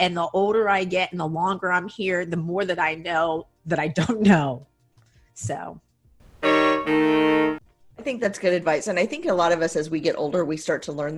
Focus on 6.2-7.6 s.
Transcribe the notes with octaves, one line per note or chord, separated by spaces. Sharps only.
D#3 G3 C#5
D#3 A3